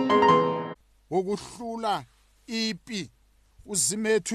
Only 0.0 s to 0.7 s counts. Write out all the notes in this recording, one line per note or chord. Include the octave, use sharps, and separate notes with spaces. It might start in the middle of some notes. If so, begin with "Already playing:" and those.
Already playing: C4 A#5
G#3 C6
A#5
E3 C6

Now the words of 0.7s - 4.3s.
wokuhlula ipi. Uzimethu